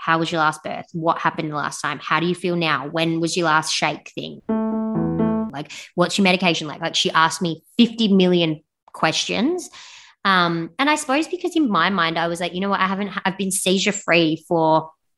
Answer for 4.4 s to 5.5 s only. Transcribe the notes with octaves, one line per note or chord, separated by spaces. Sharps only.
A3
A3
E2
A3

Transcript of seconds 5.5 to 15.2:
Like, what's your medication like? Like, she asked me 50 million questions. Um, and I suppose because in my mind, I was like, you know what, I haven't, I've been seizure free for